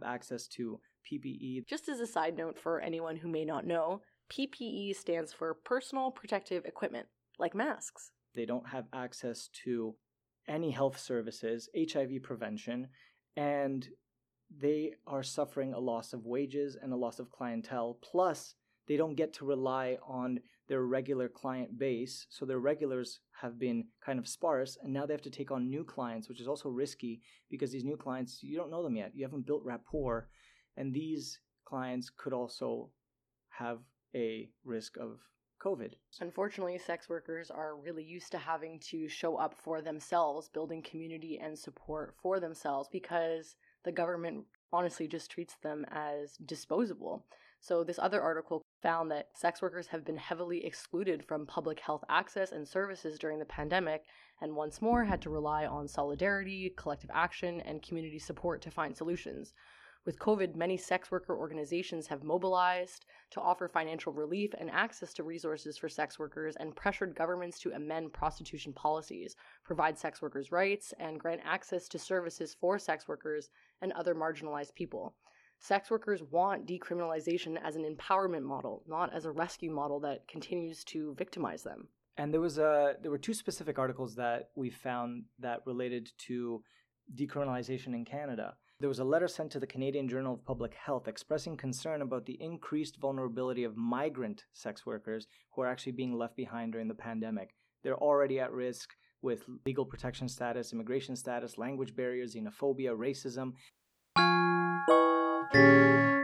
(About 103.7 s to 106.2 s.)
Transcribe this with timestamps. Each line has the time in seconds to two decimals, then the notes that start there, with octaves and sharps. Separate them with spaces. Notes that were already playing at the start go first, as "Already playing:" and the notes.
104.16 F3 F4 G#5 C#6 F6 G#6
104.88 E4 B4 D#5 G5 C#6
105.54 A#2 D#3 C#4 G4 G#4 A6 B6